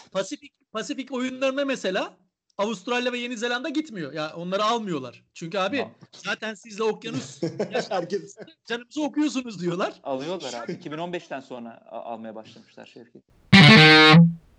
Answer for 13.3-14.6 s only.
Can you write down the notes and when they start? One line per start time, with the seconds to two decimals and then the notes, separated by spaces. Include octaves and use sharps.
13.54 G3
13.61 D3
13.68 A3
13.76 D#3